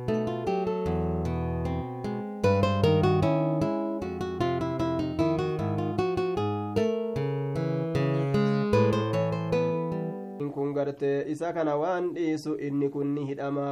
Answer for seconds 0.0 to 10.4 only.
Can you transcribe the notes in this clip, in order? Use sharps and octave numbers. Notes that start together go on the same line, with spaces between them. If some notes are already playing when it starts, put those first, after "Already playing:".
Already playing: B2
A3 D#4
F4
F#3 G4
A4
E2
B2
C4
G#3
G2 B4
C5
D#3 A#4
F#4
C#4 E4
G#3 E4
F2 F#4
F#4
C3 F4
E4
F2 E4
D#4
D#3 E4
F#4
G#2 E4
F4
F3 F#4
F#4
G#2 G#4
A3 A#4
C#3
E3
C#3
G#3
A2 B4
C5
E3 C#5
C5
B3 B4
G3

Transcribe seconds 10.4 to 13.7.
إن كن قرت كان وان إيسو إني كن نهد أما